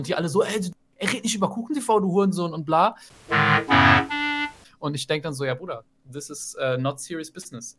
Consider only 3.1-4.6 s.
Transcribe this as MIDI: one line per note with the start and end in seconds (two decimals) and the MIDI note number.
3.31 3.57 45
3.31 3.57 50
3.31 3.57 51
3.31 3.57 56
3.70 3.98 42
3.70 3.98 45
3.70 3.98 49
3.70 3.98 59
3.70 3.98 61
3.70 3.98 64
4.10 4.44 62